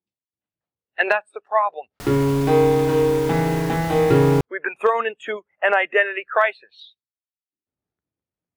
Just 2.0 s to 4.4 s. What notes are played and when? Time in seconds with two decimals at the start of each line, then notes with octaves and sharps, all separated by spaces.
2.07 C#3
2.47 D#3
2.89 D#3
3.29 E3
3.70 E3
3.90 D#3
4.10 C#3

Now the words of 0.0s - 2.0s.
And that's the problem.